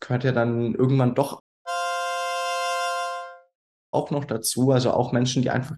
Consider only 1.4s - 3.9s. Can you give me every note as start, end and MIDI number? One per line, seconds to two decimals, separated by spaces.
1.68 3.42 72
1.68 3.42 77